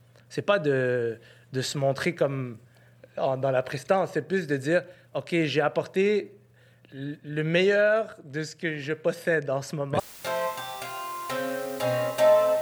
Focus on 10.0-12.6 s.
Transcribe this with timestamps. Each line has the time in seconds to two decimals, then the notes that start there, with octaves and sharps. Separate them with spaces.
10.24 F3 A3 C5
10.57 G4
10.82 F4
11.29 C#3 C4 G5
11.80 B2 C4 C#4
12.18 A3 C4 D#4 A4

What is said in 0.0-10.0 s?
c'est pas de, de se montrer comme en- dans la prestance, c'est plus de dire OK, j'ai apporté le meilleur de ce que je possède en ce moment.